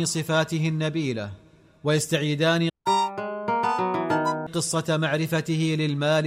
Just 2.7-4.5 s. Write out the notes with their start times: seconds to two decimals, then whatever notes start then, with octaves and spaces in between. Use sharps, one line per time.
2.86 G3 A#5
3.18 G#3
3.48 A#3
3.63 B3 A5
3.78 F#3
3.94 E3
4.10 D#3 A5
4.25 B5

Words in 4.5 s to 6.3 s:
قصة معرفته للمال